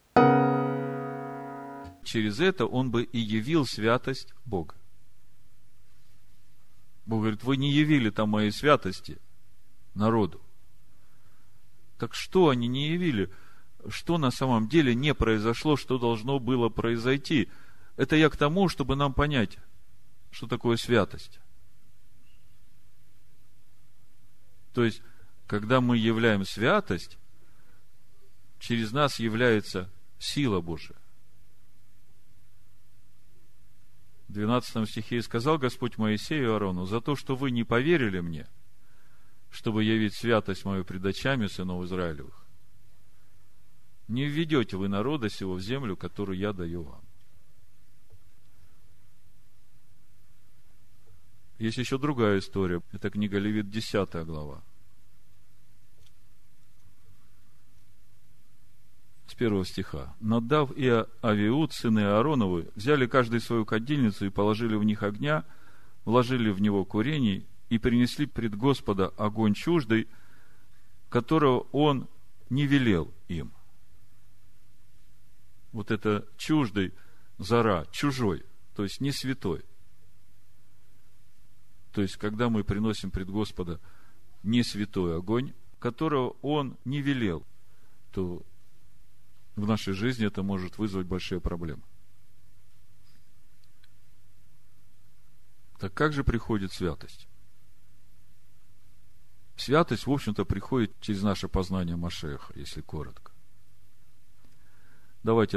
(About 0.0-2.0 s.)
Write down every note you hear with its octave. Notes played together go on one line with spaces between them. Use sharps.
C#3 B3 A#4 F#5 D#6